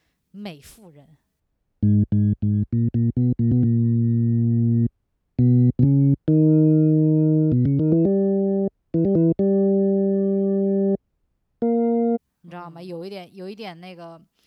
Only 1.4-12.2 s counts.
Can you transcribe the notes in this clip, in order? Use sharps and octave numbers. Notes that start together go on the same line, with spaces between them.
G#2
G#2
G#2
A#2
A#2
B2
A#2
B2
A#2
B2
B2
C#3
D#3
B2
C#3
D#3
E3
G3
E3
G3
E3
G3
A#3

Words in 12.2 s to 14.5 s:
你知道吗？嗯有一点有一点那个